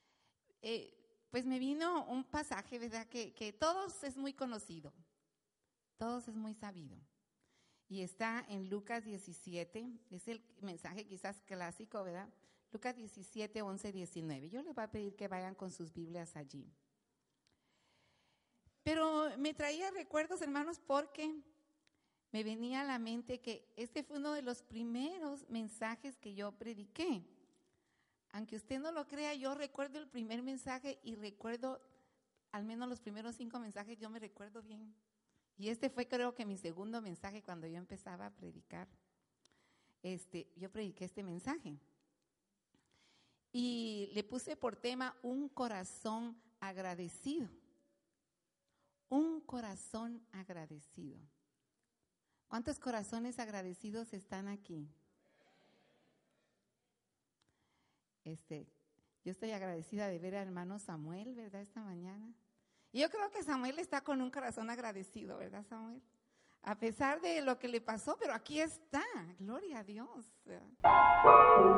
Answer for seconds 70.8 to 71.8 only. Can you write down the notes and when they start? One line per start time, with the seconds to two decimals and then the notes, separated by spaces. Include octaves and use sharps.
70.84 F5 G#5 A5 B5 C6
71.24 A4 B4 D5 F5 C#6 D#6
71.56 G3 F#4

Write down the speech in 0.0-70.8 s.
eh, pues me vino un pasaje, ¿verdad? Que, que todos es muy conocido, todos es muy sabido. Y está en Lucas 17, es el mensaje quizás clásico, ¿verdad? Lucas 17, 11, 19. Yo les voy a pedir que vayan con sus Biblias allí. Pero me traía recuerdos, hermanos, porque me venía a la mente que este fue uno de los primeros mensajes que yo prediqué aunque usted no lo crea, yo recuerdo el primer mensaje y recuerdo, al menos los primeros cinco mensajes, yo me recuerdo bien. Y este fue creo que mi segundo mensaje cuando yo empezaba a predicar. Este, yo prediqué este mensaje. Y le puse por tema un corazón agradecido. Un corazón agradecido. ¿Cuántos corazones agradecidos están aquí? Este, yo estoy agradecida de ver al hermano Samuel, ¿verdad? Esta mañana. Y yo creo que Samuel está con un corazón agradecido, ¿verdad, Samuel? A pesar de lo que le pasó, pero aquí está, gloria a Dios.